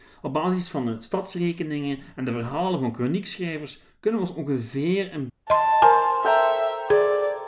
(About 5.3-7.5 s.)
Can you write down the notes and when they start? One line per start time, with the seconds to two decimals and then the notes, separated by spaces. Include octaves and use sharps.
5.50 D#5 A5 C6
5.82 A#4 C5 G#5
6.24 A4 E5 G5 A#5
6.90 G#4 D5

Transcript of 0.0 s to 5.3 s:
Op basis van de stadsrekeningen en de verhalen van kroniekschrijvers kunnen we ons ongeveer een